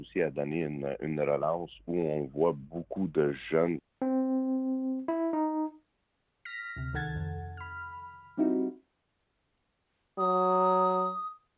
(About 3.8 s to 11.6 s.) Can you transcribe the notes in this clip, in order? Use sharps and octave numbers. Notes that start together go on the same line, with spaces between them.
C4
E4
D#4
F6 A#6 B6
D2 C3
C#2 D#3 A4 F#5 G#6 A6
F2
B5 F6
G3 C4 D#4 E4 F#4
F#3 D#6